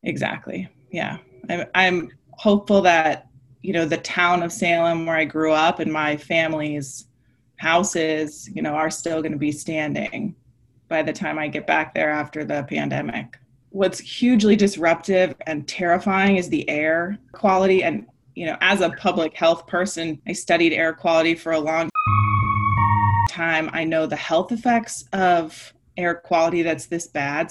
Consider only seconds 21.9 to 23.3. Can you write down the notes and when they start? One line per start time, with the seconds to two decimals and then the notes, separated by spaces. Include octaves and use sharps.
21.95 D#6
22.07 G#2 C#6
22.43 G#2
22.77 G#2 A#5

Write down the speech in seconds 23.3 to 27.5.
time. I know the health effects of air quality that's this bad.